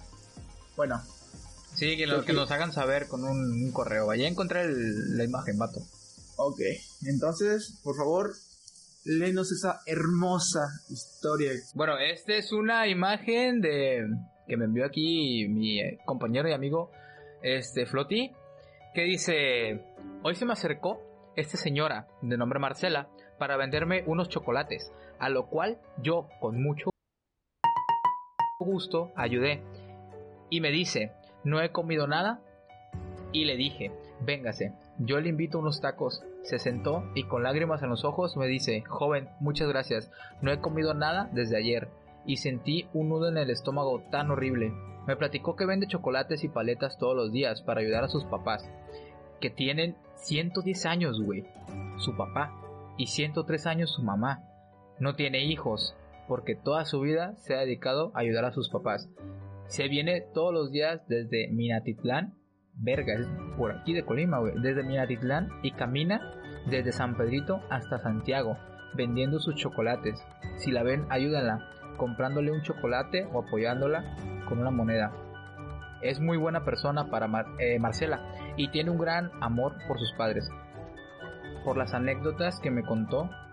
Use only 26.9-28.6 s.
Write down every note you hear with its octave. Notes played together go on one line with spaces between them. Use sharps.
A#5
B5
A#5
B5
A#5